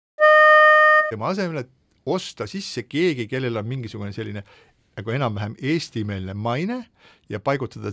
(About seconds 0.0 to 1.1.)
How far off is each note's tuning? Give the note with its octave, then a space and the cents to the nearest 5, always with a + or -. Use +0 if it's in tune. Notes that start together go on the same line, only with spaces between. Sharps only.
D#5 -25